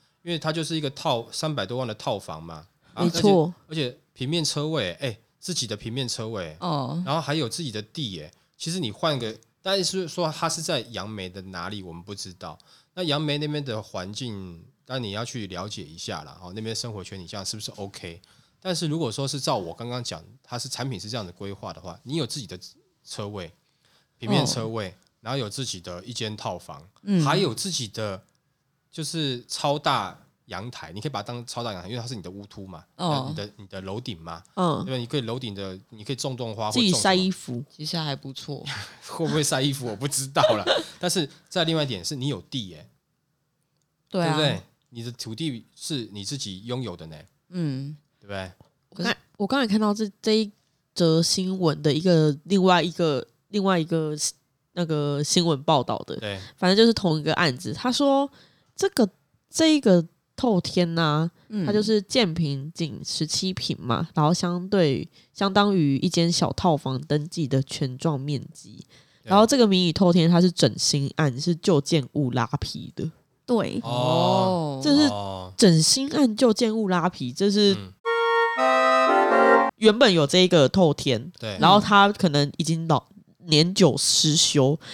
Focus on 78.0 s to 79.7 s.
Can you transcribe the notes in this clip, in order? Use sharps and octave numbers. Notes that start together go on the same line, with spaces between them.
A#4 C#6
C4 E5 D#6 E6
D4 F4 G4 A4
A#3 C#4 G4 A#4 C5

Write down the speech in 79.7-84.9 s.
原本有这一个透天，对，然后它可能已经老年久失修，